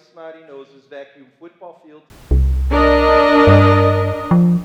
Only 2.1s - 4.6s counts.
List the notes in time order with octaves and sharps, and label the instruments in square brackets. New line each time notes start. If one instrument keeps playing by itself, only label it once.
[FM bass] C2
[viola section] D4 A#4 D#5
[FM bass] G2
F3